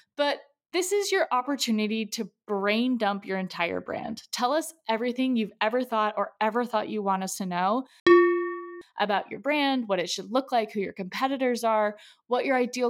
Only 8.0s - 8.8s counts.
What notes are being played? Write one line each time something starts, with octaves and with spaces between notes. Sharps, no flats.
F4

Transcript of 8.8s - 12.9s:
about your brand, what it should look like, who your competitors are, what your ideal